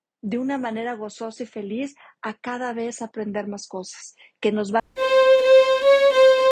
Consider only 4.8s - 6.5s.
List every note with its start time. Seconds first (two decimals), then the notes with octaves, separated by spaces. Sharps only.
5.01 C5
5.43 C5
5.85 C#5
6.15 C5